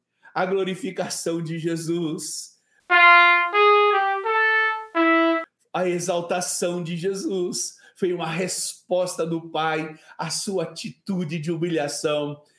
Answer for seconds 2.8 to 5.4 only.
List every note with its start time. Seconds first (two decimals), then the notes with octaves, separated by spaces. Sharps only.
2.91 F4
3.53 G#4
3.93 G4
4.25 A4
4.95 E4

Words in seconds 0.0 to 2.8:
a glorificação de Jesus,